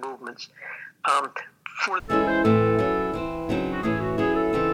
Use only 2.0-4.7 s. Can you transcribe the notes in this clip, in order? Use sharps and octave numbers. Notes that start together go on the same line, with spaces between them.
E3 G#3 C#4 E4 A4
C5
A2 E3 A3 C4 A4
F#3 C#4 E4
E3 C4 E4
C#3 F#3 C4 D#4
F#4
A2 E3 A3 C#4 G#4
F#4
F#3 C#4 E4 G#4
A4
C#3 E3 C4 D#4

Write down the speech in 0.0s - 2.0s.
movements. Um, for